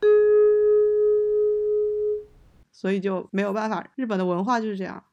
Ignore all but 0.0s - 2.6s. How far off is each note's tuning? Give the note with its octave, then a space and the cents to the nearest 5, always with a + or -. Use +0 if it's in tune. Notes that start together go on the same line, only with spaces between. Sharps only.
G#4 +20